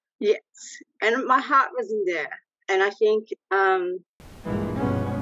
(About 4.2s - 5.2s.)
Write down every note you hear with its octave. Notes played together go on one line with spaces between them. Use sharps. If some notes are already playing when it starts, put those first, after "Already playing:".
A#1 G2 A#2 E3 G#3
G2 B2 F3 G#3 B3 C#4